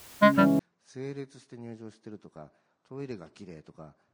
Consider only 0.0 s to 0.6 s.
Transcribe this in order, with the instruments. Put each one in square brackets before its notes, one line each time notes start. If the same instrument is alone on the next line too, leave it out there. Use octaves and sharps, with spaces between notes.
[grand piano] C#3 [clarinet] G#3
[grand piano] E3 G#3 C#4 [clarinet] G3